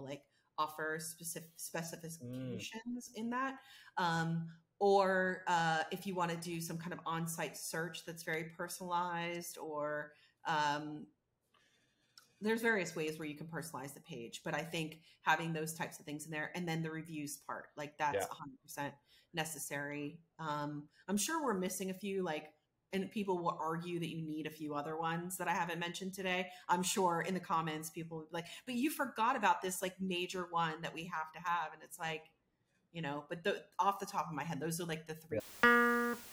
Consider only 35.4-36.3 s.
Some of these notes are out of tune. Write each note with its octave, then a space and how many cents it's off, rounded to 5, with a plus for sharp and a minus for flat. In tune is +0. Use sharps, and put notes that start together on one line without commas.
A#3 +40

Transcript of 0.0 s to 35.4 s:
like offer specific specifications mm. in that. Um, or uh, if you want to do some kind of on-site search that's very personalized or um, there's various ways where you can personalize the page but i think having those types of things in there and then the reviews part like that's yeah. 100% necessary um, i'm sure we're missing a few like and people will argue that you need a few other ones that I haven't mentioned today. I'm sure in the comments people will be like, but you forgot about this like major one that we have to have. And it's like, you know, but the, off the top of my head, those are like the three